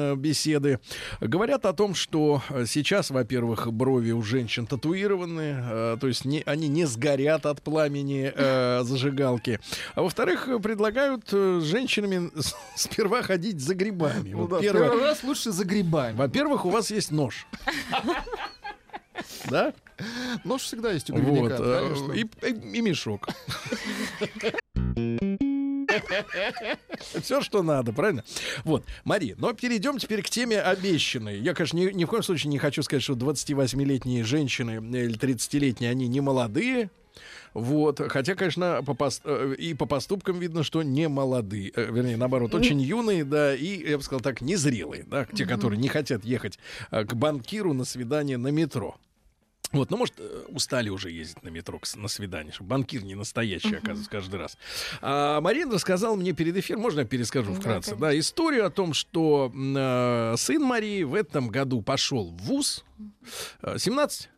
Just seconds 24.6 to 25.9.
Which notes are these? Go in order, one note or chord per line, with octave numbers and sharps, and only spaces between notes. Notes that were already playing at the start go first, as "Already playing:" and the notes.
B1
A#2
G3
C#4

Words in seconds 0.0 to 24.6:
беседы. Говорят о том, что сейчас, во-первых, брови у женщин татуированы, то есть не, они не сгорят от пламени зажигалки. А во-вторых, предлагают женщинами сперва ходить за грибами. Ну Вот да, первый раз лучше за грибами. Во-первых, у вас есть нож. Да? Нож всегда есть у грибника, э, и, и- и мешок.